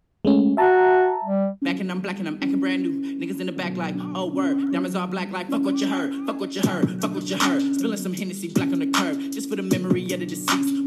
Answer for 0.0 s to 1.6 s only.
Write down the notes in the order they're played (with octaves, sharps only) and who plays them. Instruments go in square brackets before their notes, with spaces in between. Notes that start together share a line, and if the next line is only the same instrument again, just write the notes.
[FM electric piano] G#3 A3 C#4
[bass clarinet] F#4 [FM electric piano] E5 A5 A#5
[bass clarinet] G3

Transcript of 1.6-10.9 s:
Back and I'm black and I'm acting brand new. Niggas in the back like, oh word. Diamonds all black like, fuck what you heard. Fuck what you heard. Fuck what you heard. Spilling some Hennessy black on the curb. Just for the memory of the deceased.